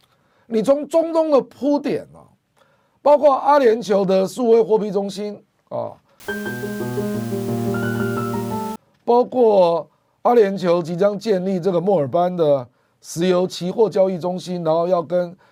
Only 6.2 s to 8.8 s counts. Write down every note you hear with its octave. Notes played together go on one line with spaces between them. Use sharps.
G#3 G6
B2 G6
G#3
B2
G#3
A#2
G3
A#2
G3
F6
A#2 F#6
F#6
G3 F6
A#2 E6
G3 A#5
A3 A5